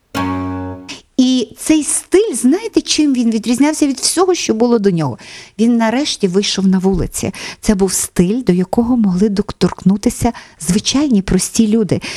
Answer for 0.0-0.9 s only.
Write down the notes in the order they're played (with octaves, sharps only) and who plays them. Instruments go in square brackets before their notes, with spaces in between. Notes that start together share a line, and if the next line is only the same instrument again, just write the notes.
[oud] F#2 C#4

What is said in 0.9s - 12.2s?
І цей стиль, знаєте, чим він відрізнявся від всього, що було до нього? Він нарешті вийшов на вулиці. Це був стиль, до якого могли доторкнутися звичайні прості люди.